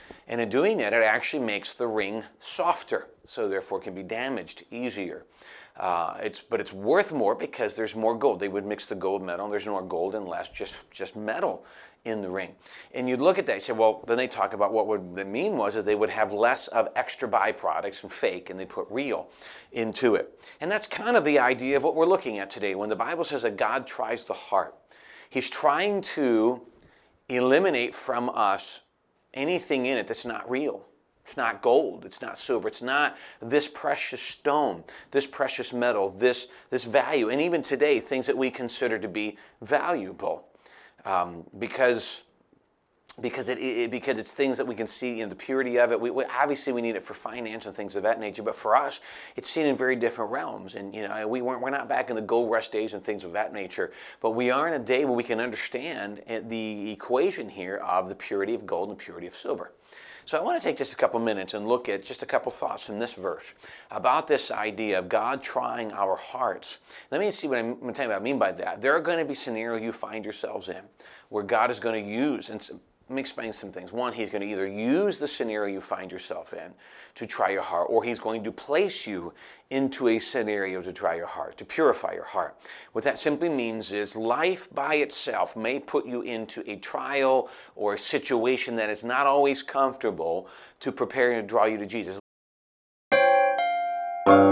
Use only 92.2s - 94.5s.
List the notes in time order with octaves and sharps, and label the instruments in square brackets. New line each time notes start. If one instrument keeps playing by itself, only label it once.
[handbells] C5 C#5 C7 [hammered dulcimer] G5
[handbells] F5
[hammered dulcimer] G2 C#5 F5